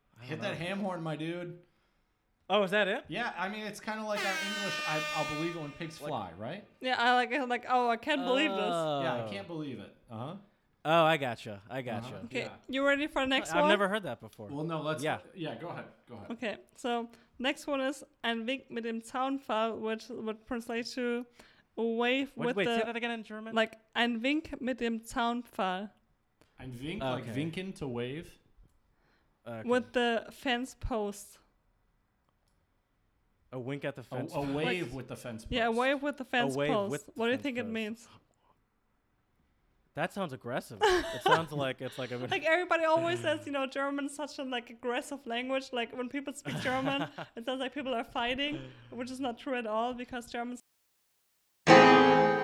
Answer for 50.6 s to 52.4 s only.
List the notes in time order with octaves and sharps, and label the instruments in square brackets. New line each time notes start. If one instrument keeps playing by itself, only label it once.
[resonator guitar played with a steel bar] E2 A2 C4 G#4